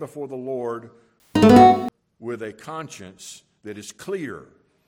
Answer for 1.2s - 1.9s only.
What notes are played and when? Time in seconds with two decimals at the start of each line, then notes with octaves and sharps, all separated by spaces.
1.35 D#4
1.42 A3
1.49 B3
1.56 F#4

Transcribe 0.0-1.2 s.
before the Lord